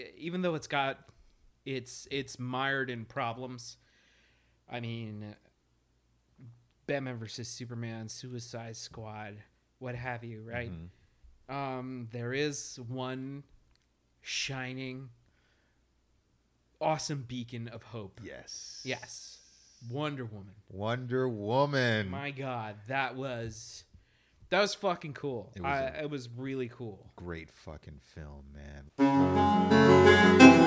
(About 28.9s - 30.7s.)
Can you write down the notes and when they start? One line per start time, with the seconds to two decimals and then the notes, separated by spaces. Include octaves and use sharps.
29.00 C#3
29.18 F#2
29.35 G#3
29.53 F#2
29.70 C#3 A3
29.88 F#2
30.05 G#3
30.23 F#2
30.40 C3 E3 C4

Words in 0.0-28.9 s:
even though it's got, it's it's mired in problems. I mean, Batman versus Superman, Suicide Squad, what have you, right? Um, there is one shining, awesome beacon of hope. Yes. Yes, Wonder Woman. Wonder Woman. My God, that was that was fucking cool. It was I, it was really cool. Great fucking film, man.